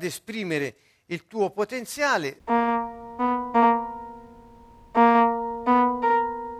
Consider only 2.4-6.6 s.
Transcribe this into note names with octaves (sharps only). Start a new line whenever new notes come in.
A#3
B3
A#3
A#3
B3
A#4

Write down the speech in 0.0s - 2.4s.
esprimere il tuo potenziale,